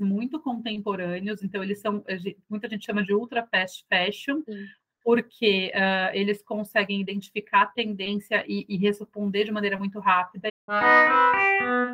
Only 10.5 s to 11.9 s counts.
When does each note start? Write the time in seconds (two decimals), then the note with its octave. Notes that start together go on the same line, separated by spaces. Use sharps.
10.70 G#3
10.81 B3 D#4
11.07 C4 B4
11.34 G4
11.60 B3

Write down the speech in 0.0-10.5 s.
muito contemporâneos, então eles são, muita gente chama de ultra fast fashion, Sim porque uh, eles conseguem identificar a tendência e, e, responder de maneira muito rápida,